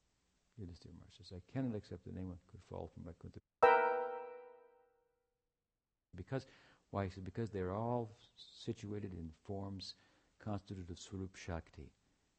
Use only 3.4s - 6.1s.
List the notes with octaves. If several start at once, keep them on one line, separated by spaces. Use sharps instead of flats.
A#4 B4 E5 G5 A#5 E6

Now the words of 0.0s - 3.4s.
Yudhisthira Maharaj says, I cannot accept that anyone could fall from Vaikuntha.